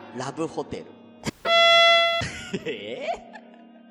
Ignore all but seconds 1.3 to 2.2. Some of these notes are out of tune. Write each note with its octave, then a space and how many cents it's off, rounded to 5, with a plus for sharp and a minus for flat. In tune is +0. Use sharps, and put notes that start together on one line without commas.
E5 +40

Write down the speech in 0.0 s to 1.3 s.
ラブホテル。